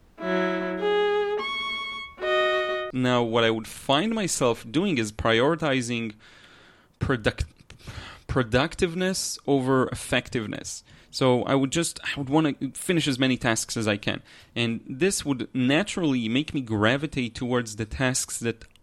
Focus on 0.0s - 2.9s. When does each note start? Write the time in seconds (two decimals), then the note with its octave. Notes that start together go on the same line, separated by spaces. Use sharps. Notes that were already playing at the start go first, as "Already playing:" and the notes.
0.20 F#3 E4
0.80 G#4
1.40 C#6
2.20 F#4 D#5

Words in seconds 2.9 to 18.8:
Now, what I would find myself doing is prioritizing product productiveness over effectiveness. So I would just I would want to finish as many tasks as I can, and this would naturally make me gravitate towards the tasks that